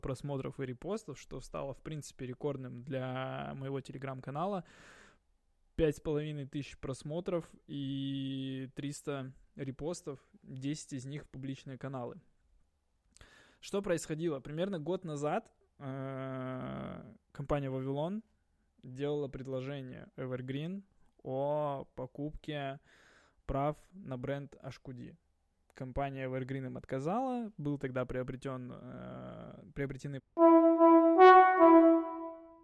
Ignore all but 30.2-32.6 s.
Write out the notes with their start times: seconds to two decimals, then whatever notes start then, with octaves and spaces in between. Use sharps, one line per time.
30.38 E4
30.79 E4
31.18 F#4
31.60 E4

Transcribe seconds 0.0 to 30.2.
просмотров и репостов, что стало, в принципе, рекордным для моего телеграм-канала. Пять с половиной тысяч просмотров и 300 репостов, 10 из них в публичные каналы. Что происходило? Примерно год назад компания Вавилон делала предложение Evergreen о покупке прав на бренд HQD. Компания Evergreen им отказала, был тогда приобретен, э, приобретены